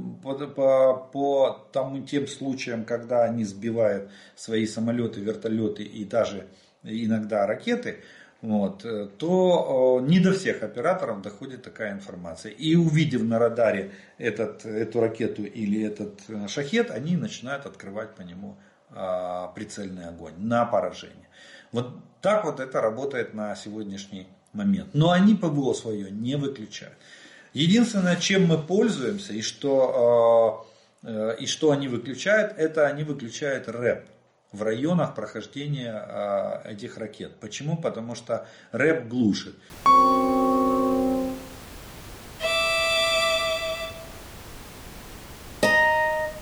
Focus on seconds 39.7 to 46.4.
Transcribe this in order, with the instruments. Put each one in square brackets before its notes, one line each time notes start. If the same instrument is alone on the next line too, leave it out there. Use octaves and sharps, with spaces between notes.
[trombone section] F#2 C4 [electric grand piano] C#6
[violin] E5 D6
[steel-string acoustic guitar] D#5 A#5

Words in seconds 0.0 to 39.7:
по, по, по тому, тем случаям, когда они сбивают свои самолеты, вертолеты и даже иногда ракеты, вот, то не до всех операторов доходит такая информация. И увидев на радаре этот, эту ракету или этот э, шахет, они начинают открывать по нему а, прицельный огонь на поражение. Вот так вот это работает на сегодняшний момент. Но они ПВО свое не выключают. Единственное, чем мы пользуемся и что, э, э, и что они выключают, это они выключают рэп в районах прохождения э, этих ракет. Почему? Потому что рэп глушит.